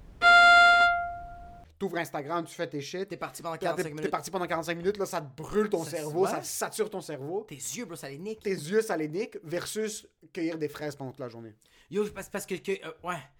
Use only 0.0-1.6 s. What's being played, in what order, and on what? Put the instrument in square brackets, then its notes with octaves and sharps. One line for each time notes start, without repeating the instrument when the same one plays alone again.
[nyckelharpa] F5